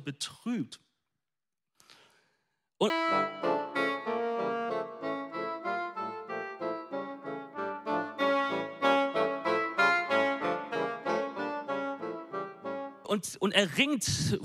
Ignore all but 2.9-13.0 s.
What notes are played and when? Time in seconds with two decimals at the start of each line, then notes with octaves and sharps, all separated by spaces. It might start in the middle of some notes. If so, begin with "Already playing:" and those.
Already playing: E4
3.10 G2 D3 G3
3.42 C#3 F3 A3 D4
3.74 C#3 F3 A3 C#4
4.06 A#2 A3 A#3
4.37 C#3 E3 G3
4.69 C#3 F3 A3
5.00 A2 E3 A3 C#4
5.32 C#3 F3 A3 E4
5.64 A#2 G3 F4
5.96 A2 G3 A4
6.28 A#2 F3 A3 G4
6.60 A#2 F3 A3 E4
6.91 C#3 G3 C#4
7.23 C#3 E3 A3 C#4
7.54 A2 G3 D4
7.86 A2 F3 A3 D4
8.18 A2 G3 C#4
8.49 A2 E3 G3
8.81 A#2 G3 C#4
9.13 G2 E3 A3 C#4
9.45 A2 F3 A3 E4
9.77 C#3 G3 F4
10.08 A2 G3 C#4
10.40 G2 D3 F3 A3 D4
10.72 C#3 E3 G3 A#3
11.03 G2 F3 A3 C#4
11.36 A#2 G3 D4
11.68 C#3 G3 C#4
11.99 A#2 F3 A3 E4
12.31 C#3 E3 G3 G4
12.62 A2 G3 C#4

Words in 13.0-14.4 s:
und, und er ringt